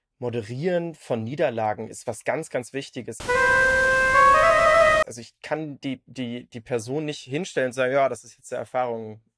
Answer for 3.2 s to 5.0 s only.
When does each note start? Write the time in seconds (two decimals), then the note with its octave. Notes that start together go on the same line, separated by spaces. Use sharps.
3.29 B4
3.35 C5
4.14 C#5
4.34 D#5
4.42 E5
4.49 D#5
4.58 E5
4.65 D#5
4.73 E5
4.80 D#5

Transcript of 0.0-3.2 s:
Moderieren von Niederlagen ist was ganz, ganz Wichtiges.